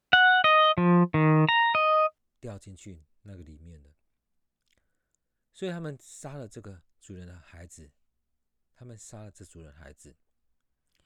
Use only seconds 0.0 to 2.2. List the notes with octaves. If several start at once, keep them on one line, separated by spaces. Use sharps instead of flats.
F#5
D#5
F3
D#3
A#5
D#5